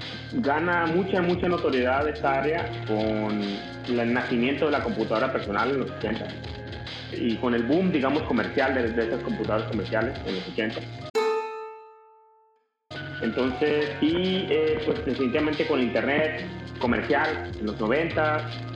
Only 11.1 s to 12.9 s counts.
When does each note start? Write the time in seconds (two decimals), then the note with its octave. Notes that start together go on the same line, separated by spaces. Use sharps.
11.15 A4 D#6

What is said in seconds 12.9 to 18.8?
Entonces, y eh, pues definitivamente con Internet comercial en los 90,